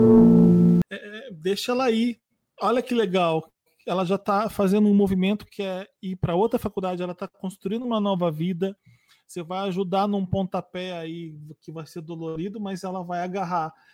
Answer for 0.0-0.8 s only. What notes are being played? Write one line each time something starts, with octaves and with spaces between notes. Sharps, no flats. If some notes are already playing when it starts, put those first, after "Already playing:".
Already playing: A#2 A4
F3
F3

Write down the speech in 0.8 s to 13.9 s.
é, é, deixa ela ir. Olha que legal. Ela já está fazendo um movimento que é ir para outra faculdade, ela está construindo uma nova vida. Você vai ajudar num pontapé aí que vai ser dolorido, mas ela vai agarrar